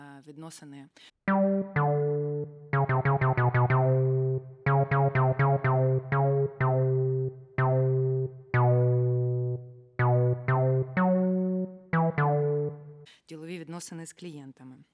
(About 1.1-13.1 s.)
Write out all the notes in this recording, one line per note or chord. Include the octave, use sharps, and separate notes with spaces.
G3
D3
C#3
C3
C#3
C3
B2
B2
C3
C#3
C#3
C3
C#3
C3
C#3
C3
C3
B2
B2
C3
F#3
E3
D3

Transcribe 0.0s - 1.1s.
відносини,